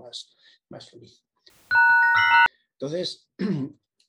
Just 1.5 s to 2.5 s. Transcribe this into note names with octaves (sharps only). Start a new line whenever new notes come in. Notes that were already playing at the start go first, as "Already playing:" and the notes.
A#5 F#6
F#6
A#6
E6 F6 B6 C7 F#7
A#5 E6 F#6 F7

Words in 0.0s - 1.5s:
más, más felices.